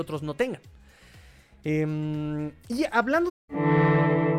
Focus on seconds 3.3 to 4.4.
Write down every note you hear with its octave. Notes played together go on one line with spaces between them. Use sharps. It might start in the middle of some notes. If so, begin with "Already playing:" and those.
D3 E3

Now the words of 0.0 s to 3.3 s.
otros no tengan. Em, y hablando